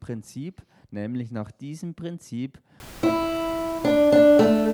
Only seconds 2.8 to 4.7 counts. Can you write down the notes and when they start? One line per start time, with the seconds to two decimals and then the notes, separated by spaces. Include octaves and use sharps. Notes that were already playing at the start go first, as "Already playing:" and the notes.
3.03 E4
3.85 D4
4.12 D4
4.39 A3